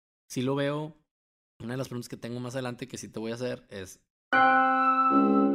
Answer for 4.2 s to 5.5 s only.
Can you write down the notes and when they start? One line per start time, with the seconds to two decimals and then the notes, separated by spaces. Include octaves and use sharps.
4.33 C4 G5 C6 E6 F#6
5.11 C#2